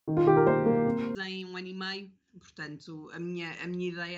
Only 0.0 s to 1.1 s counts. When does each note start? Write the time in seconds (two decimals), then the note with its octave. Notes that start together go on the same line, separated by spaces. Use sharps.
0.08 D#3
0.17 F4
0.26 D#3 G4
0.36 A#4
0.46 A#3 C5
0.66 A#3
0.86 C4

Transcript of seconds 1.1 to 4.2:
em um ano e meio, portanto a minha, a minha ideia